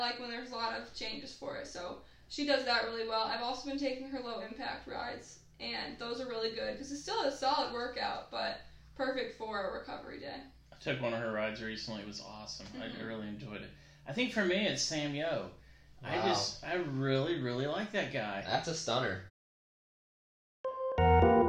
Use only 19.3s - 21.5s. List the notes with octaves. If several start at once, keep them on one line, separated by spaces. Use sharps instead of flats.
C5
E2 A#4 F#5 A#5
A#3 F4 G4 B4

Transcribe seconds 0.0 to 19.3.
I like when there's a lot of changes for it. So she does that really well. I've also been taking her low impact rides, and those are really good because it's still a solid workout, but perfect for a recovery day. I took one of her rides recently. It was awesome. I, I really enjoyed it. I think for me, it's Sam Yo. Wow. I just, I really, really like that guy. That's a stunner.